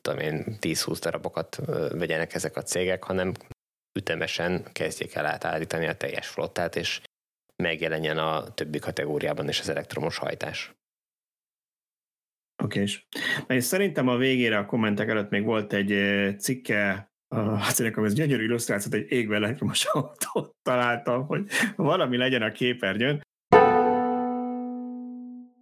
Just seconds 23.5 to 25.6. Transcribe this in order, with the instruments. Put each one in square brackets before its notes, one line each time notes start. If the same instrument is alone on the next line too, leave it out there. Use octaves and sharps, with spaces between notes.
[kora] B3 A4 G5